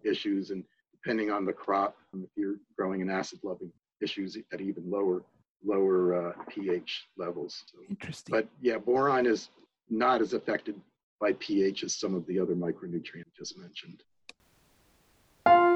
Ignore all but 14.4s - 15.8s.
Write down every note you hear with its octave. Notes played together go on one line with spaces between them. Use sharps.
F4 F5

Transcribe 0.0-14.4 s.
issues. And depending on the crop, if you're growing an acid loving issues at even lower lower uh, pH levels. So, Interesting. But yeah, boron is not as affected by pH as some of the other micronutrients just mentioned.